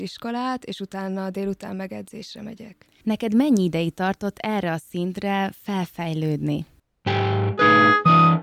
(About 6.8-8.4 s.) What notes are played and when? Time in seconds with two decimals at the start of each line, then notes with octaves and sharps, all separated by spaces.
7.06 G#2 G4 G#5
7.59 A2 D#4 G#4 B4
8.05 E3 D4 E4 D#6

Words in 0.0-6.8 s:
iskolát, és utána délután meg edzésre megyek. Neked mennyi ideig tartott erre a szintre felfejlődni?